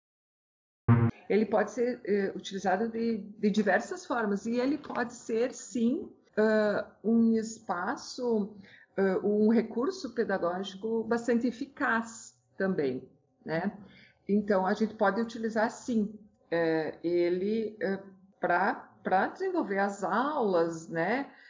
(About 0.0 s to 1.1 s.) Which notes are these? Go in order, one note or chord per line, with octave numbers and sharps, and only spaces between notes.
A#2